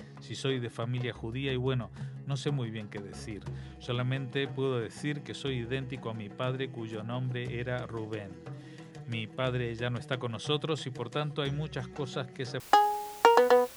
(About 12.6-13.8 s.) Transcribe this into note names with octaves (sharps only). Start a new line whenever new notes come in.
G#4
A#4
B3
B3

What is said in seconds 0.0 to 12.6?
si soy de familia judía y bueno, no sé muy bien qué decir. Solamente puedo decir que soy idéntico a mi padre cuyo nombre era Rubén. Mi padre ya no está con nosotros y por tanto hay muchas cosas que se